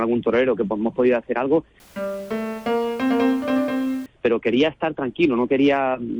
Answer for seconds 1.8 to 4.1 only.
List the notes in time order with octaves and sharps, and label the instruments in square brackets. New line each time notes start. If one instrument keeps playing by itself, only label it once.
[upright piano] G3
A3
A#3
C4
A#3
C4
D4
C4
D4
C4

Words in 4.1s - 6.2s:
pero quería estar tranquilo, no quería,